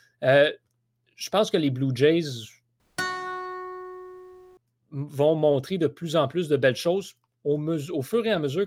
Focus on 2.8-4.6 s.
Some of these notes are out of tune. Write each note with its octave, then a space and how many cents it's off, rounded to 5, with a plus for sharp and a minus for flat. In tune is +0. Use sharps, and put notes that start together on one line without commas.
F#4 -10